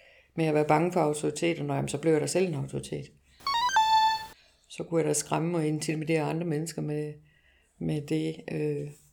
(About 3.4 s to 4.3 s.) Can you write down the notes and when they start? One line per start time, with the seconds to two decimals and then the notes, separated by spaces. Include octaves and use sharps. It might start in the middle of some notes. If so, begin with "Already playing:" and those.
3.47 C#6
3.54 A#5
3.61 B5
3.69 G6
3.76 A5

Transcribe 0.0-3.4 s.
med at være bange for autoritet, og når jamen, så blev jeg da selv en autoritet